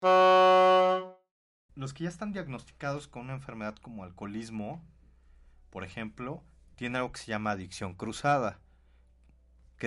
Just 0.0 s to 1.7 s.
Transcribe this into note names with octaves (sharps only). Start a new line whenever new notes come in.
F#3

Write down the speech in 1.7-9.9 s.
los que ya están diagnosticados con una enfermedad como alcoholismo, por ejemplo, tienen algo que se llama adicción cruzada, que